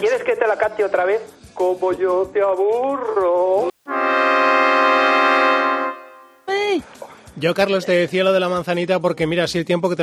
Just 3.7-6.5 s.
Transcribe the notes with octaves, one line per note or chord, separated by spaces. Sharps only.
C4 C#4 F4 G4 C5 D#5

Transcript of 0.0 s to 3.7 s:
¿Quieres que te la cante otra vez? Como yo te aburro.